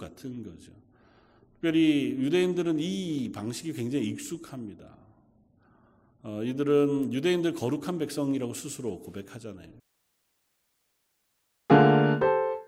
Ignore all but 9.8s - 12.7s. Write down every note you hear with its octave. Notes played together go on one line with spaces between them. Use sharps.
D3 A3 A#3 F4 G#4
G4 A4 C5